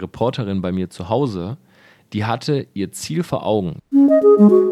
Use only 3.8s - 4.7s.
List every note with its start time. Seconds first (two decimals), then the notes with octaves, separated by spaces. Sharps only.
3.93 C#4
4.09 D#5
4.23 G#4
4.38 G#3
4.50 F#4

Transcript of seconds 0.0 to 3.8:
Reporterin bei mir zu Hause, die hatte ihr Ziel vor Augen.